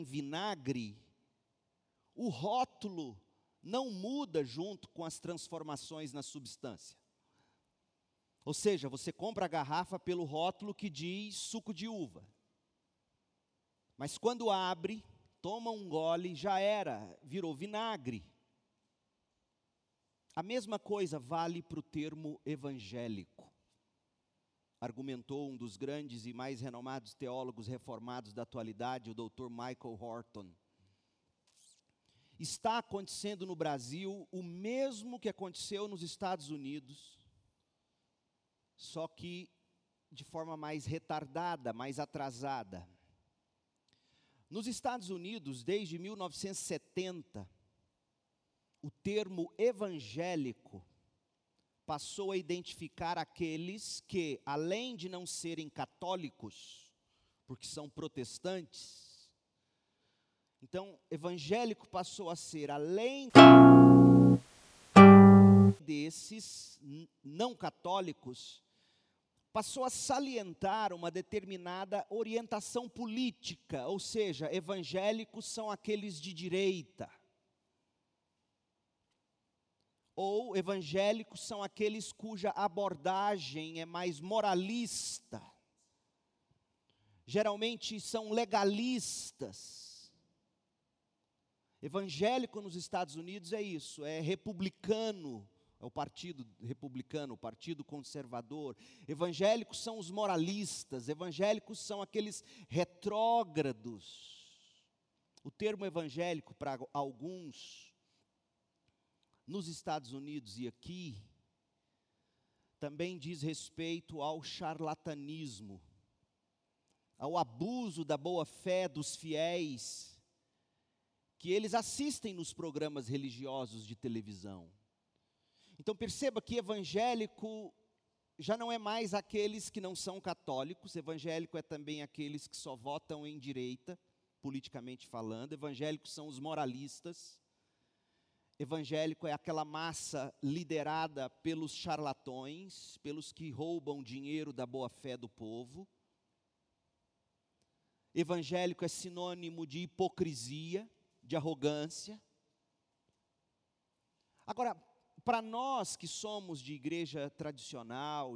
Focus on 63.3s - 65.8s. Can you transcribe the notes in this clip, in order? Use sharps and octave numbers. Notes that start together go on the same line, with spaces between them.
B1 C#4 F4 E5
G#2 G3 D5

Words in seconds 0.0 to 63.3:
vinagre, o rótulo não muda junto com as transformações na substância. Ou seja, você compra a garrafa pelo rótulo que diz suco de uva. Mas quando abre, toma um gole, já era, virou vinagre. A mesma coisa vale para o termo evangélico. Argumentou um dos grandes e mais renomados teólogos reformados da atualidade, o Dr. Michael Horton está acontecendo no Brasil o mesmo que aconteceu nos Estados Unidos, só que de forma mais retardada, mais atrasada. Nos Estados Unidos, desde 1970, o termo evangélico passou a identificar aqueles que, além de não serem católicos, porque são protestantes, então, evangélico passou a ser, além